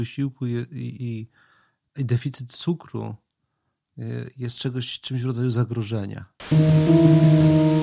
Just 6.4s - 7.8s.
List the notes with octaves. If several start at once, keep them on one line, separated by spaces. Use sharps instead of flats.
D#3 D#4
D#3 D#4
E3 E4
D#3 D#4
D#3 D#4
D#3 D#4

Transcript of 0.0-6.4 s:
wysiłku i, i, i deficyt cukru jest czegoś, czymś w rodzaju zagrożenia.